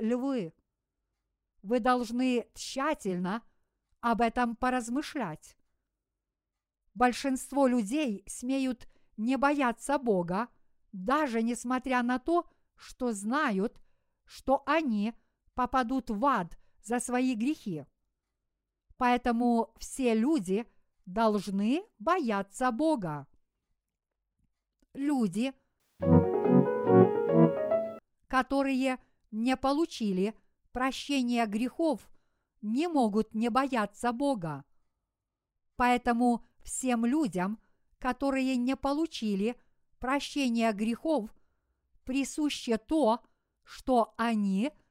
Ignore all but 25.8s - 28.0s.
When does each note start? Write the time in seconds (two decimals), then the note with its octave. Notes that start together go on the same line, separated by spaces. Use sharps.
26.02 F#2 E3 B3 C#5
26.12 A#4
26.23 F#4
26.33 G#4
26.44 C#3 F#3 B3 G#4
26.65 B4
26.86 A#2 F#3 C#4 F#4 A#4
27.01 G#4
27.15 A#4
27.29 E3 A#3 E4 C#5
27.43 C#5
27.57 D#5
27.71 E5